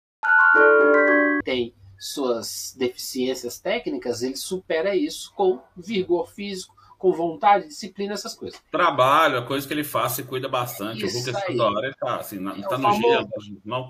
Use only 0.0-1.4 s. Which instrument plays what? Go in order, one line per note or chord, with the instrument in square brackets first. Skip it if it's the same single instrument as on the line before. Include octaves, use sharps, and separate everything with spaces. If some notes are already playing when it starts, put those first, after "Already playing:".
[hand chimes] A5 F6 F#6
C6 C#6 F6
D#4 F4 A4 D5 C#6 F6
D4 G4 D5
C6 G6 B6
D4 F#4 C#6 D6 G#6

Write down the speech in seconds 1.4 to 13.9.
têm suas deficiências técnicas. Ele supera isso com vigor físico, com vontade, disciplina, essas coisas. Trabalho, a coisa que ele faz, se cuida bastante. Isso o Lucas toda hora ele tá, assim, é tá no gelo, não,